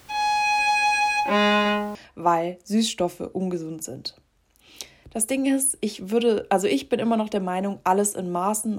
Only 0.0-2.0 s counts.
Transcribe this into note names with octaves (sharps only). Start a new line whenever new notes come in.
G#5
G#3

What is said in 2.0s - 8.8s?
weil Süßstoffe ungesund sind. Das Ding ist, ich würde, also ich bin immer noch der Meinung, alles in Maßen